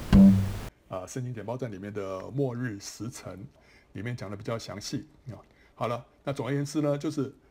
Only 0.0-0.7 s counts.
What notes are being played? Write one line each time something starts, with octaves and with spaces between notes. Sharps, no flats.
G2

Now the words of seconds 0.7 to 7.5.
啊圣经简报站里面的末日时辰。里面讲的比较详细啊。好了，那总而言之呢，就是